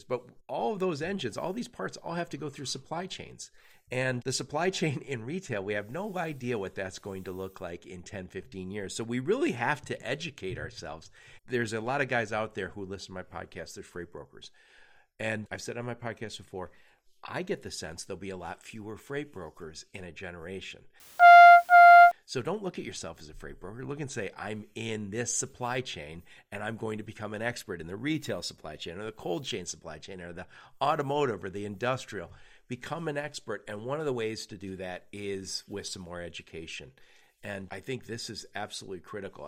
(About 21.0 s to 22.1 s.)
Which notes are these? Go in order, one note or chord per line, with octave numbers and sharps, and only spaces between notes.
F5
F5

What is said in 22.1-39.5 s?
So don't look at yourself as a freight broker. Look and say, I'm in this supply chain and I'm going to become an expert in the retail supply chain or the cold chain supply chain or the automotive or the industrial. Become an expert. And one of the ways to do that is with some more education. And I think this is absolutely critical.